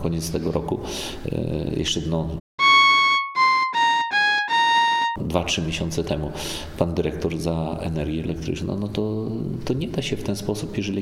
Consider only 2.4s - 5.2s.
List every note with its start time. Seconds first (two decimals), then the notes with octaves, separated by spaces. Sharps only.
2.60 C#6
3.36 C6
3.74 A#5
4.12 G#5
4.50 A#5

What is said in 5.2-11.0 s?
2-3 miesiące temu, pan dyrektor za energię elektryczną, no to, to nie da się w ten sposób, jeżeli